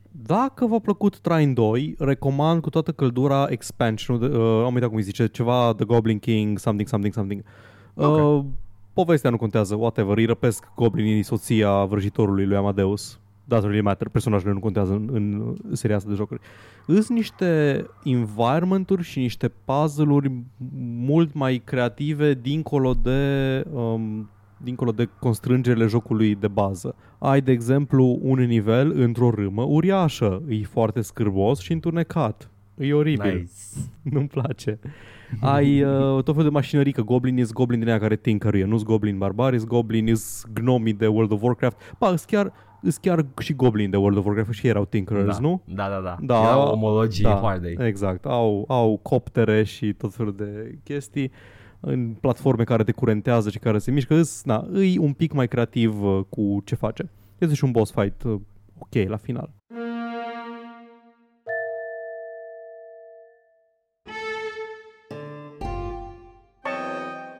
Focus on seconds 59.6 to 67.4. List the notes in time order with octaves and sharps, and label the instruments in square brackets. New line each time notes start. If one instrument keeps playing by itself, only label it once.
[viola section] A#3
[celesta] A#4 E5 F5 A6
[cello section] A4
[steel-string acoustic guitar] D3
[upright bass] F#1 G#2 [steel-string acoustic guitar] F4 G4
[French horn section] E2 F#3 C4 [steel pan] C#5 A5 C#6 [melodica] D#5 [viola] G5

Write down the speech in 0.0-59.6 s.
Dacă v-a plăcut Trine 2, recomand cu toată căldura expansionul, de, uh, am uitat cum îi zice, ceva The Goblin King, something, something, something. Ok. Uh, povestea nu contează, whatever, îi răpesc goblinii soția vrăjitorului lui Amadeus. Doesn't really matter, personajele nu contează în, în seria asta de jocuri. Îs niște environment-uri și niște puzzle-uri mult mai creative dincolo de um, dincolo de constrângerile jocului de bază. Ai, de exemplu, un nivel într-o râmă uriașă, e foarte scârbos și întunecat. E oribil. Nice. Nu-mi place. Ai uh, tot felul de mașinării, că Goblin is Goblin din aia care tinkăruie, nu-s Goblin barbar, is Goblin is gnomii de World of Warcraft. Ba, îs chiar, îs chiar și Goblin de World of Warcraft și ei erau tinkerers, da. nu? Da, da, da. Da. Era omologie Da, foarte. exact. Au, au coptere și tot felul de chestii în platforme care te curentează și care se mișcă. Îs, na, îi un pic mai creativ uh, cu ce face. Este și un boss fight uh, ok la final.